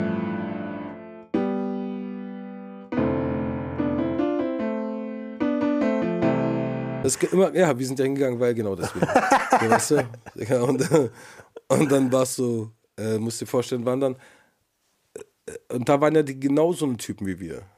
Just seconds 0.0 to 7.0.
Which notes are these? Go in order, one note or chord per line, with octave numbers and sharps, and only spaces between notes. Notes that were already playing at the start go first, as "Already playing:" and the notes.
Already playing: A1 G2 E3 F3 A3
G3 B3
B3
F1 E2 D3 A3 C4
B3 D4
C4 E4
D4 F4
C4 E4
A3 C4
B3 D4
B3 D4
A3 C4
F3 A3
C2 C3 E3 A3 C4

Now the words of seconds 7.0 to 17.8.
es immer, ja, wir sind ja hingegangen, weil genau deswegen. ja, weißt du? Ja, und, und dann war es so, äh, musst dir vorstellen, waren dann, äh, und da waren ja die genau so eine Typen wie wir.